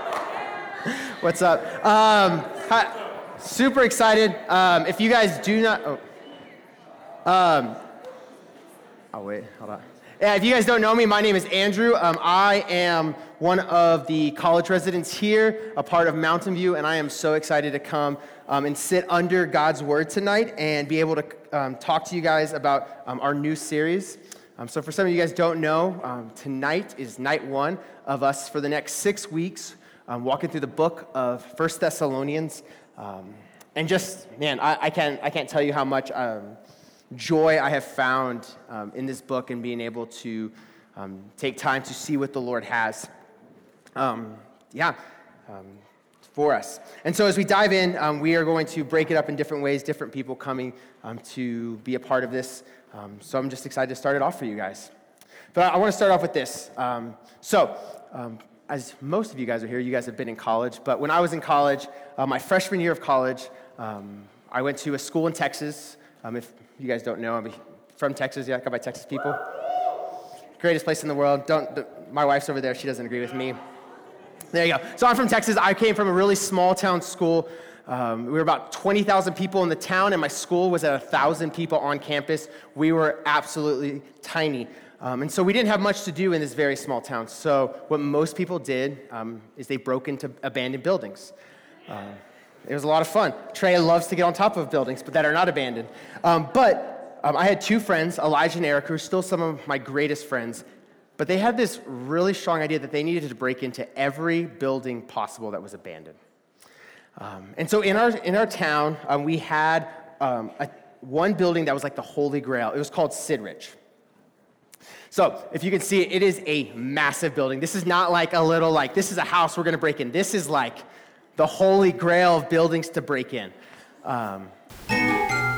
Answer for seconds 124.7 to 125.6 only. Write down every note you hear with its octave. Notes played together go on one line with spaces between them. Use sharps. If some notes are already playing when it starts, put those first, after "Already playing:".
G#3 B3 D#4 A5 A#6 C#7
G4 G#4
B2 G4 G#4 F6 C7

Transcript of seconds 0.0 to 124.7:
What's up? Um, hi, super excited. Um, if you guys do not, oh, um, oh wait, hold on. Yeah, if you guys don't know me, my name is Andrew. Um, I am one of the college residents here, a part of Mountain View, and I am so excited to come um, and sit under God's Word tonight and be able to um, talk to you guys about um, our new series. Um, so, for some of you guys don't know, um, tonight is night one of us for the next six weeks um, walking through the book of First Thessalonians. Um, and just, man, I, I, can't, I can't tell you how much um, joy I have found um, in this book and being able to take time to see what the Lord has. yeah for us. And so, as we dive in, we are going to break it up in different ways, different people coming to be a part of this. Um, so, I'm just excited to start it off for you guys. But I, want to start off with this. Um, so, um, as most of you guys are here, you guys have been in college. But when I was in college, uh, my freshman year of college, um, I went to a school in Texas. if you guys don't know, I'm from Texas. Yeah, I come by Texas people. Greatest place in the world. Don't, my wife's over there. She doesn't agree with me. There you go. So I'm from Texas. I came from a really small town school. Um, we were about 20,000 people in the town, and my school was at 1,000 people on campus. We were absolutely tiny. Um, and so we didn't have much to do in this very small town. So what most people did um, is they broke into abandoned buildings. Uh, it was a lot of fun. Trey loves to get on top of buildings, but that are not abandoned. Um, but um, I had two friends, Elijah and Eric, who are still some of my greatest friends, but they had this really strong idea that they needed to break into every building possible that was abandoned. Um, and so in our, in our town, um, we had um, a, one building that was like the Holy Grail. It was called Sidrich. So if you can see it, it is a massive building. This is not like a little, like, this is a house we're going to break in. This is like the Holy Grail of buildings to break in. Um,